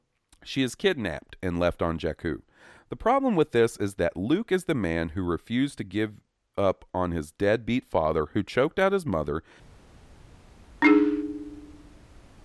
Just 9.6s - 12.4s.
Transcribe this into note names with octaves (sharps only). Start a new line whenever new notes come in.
D4 D#4 G#4